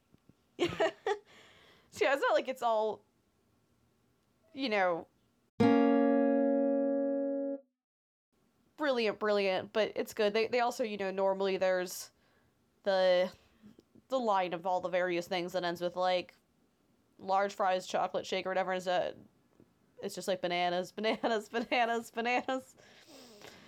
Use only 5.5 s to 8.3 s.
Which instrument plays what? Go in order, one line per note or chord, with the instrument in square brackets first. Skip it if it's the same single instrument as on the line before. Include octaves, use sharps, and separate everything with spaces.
[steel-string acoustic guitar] A#3 C#4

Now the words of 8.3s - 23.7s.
brilliant, brilliant, but it's good. They they also, you know, normally there's the the line of all the various things that ends with like large fries, chocolate shake, or whatever. Is a uh, it's just like bananas, bananas, bananas, bananas.